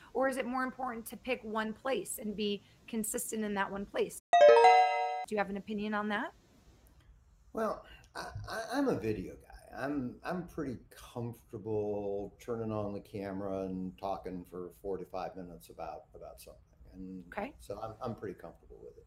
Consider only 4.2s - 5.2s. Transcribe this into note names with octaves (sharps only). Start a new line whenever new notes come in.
F5
D5
A#4
A#5
F#5